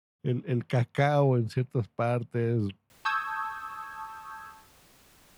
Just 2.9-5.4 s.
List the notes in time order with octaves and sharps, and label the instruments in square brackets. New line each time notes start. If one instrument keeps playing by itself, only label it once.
[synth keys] A5 C#6 D#6 E6 G6 G#6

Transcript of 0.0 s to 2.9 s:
el, cacao en ciertas partes,